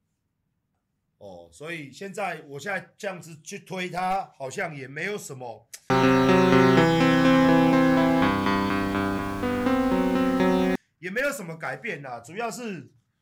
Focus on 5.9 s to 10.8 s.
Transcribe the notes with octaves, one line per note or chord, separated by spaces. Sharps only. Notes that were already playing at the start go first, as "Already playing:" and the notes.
Already playing: C3 F#3 C4
C3
F#3
C3
E3
C4
C4
E3
C4
E4
G2
G2
G2
G2
G2
B3
C4
F#3
C4
F#3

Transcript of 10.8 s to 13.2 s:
也没有什么改变啦，主要是